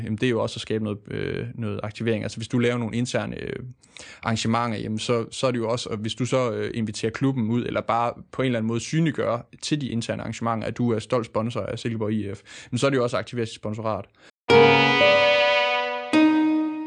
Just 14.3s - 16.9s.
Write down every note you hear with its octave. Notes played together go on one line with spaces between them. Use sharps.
C#3 A#3 B3 A#4
D5
D#4